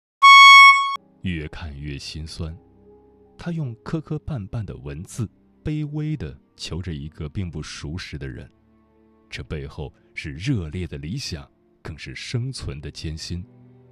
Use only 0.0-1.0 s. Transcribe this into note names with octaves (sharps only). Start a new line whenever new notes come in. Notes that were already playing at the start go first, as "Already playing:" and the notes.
C#6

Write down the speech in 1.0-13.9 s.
越看越心酸。他用磕磕绊绊的文字，卑微的求着一个并不熟识的人，这背后是热烈的理想，更是生存的艰辛。